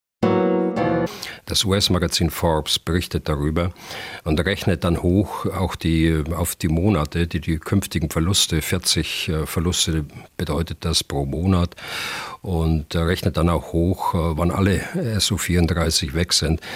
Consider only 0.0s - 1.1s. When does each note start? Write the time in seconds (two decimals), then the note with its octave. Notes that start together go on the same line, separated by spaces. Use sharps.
0.23 F#3 A#3 B3 E4 F#4
0.76 D#2 B2 E3 F3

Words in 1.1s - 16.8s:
Das US-Magazin Forbes berichtet darüber und rechnet dann hoch auch die, auf die Monate, die die künftigen Verluste, 40 äh, Verluste bedeutet das pro Monat und rechnet dann auch hoch, äh, wann alle SU-34 weg sind.